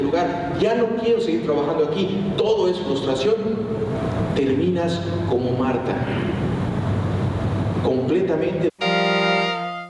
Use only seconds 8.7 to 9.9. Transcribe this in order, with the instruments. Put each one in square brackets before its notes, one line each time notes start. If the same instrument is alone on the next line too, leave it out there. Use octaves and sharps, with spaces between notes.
[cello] F3 [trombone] G3 [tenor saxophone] A#4 [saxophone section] D#5 F5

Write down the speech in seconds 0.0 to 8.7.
lugar, ya no quiero seguir trabajando aquí, todo es frustración, terminas como Marta, completamente